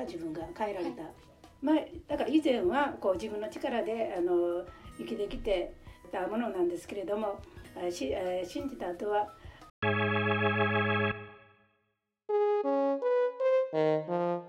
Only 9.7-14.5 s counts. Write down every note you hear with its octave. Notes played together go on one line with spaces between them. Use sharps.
G#2 G#4 C#5 E5 G#5
G#4
C#4
B4
C5
D#3
F3